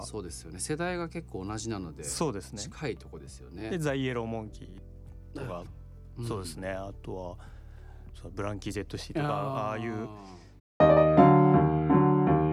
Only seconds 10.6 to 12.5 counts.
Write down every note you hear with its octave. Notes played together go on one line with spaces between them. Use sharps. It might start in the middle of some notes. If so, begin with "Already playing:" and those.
D#2 D#5
D5
D#5
D3 F#3 F5
D#2
D3 F#3
D#2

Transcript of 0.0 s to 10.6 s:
そうですよね。世代が結構同じなのでそうですね。近いとこですよね。でザ・イエロー・モンキーとか、ん。そうですね。あとはそうブランキー・ジェット・シティとかああいう。